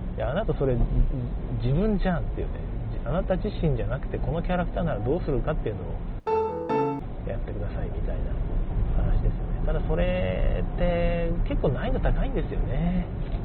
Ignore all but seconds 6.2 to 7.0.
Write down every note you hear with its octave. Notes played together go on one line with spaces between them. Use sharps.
E1 A4 A5
E3
C#3 A4 A5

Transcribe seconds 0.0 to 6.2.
いやあなたそれ自分じゃんっていうね。あなた自身じゃなくてこのキャラクターならどうするかっていうのを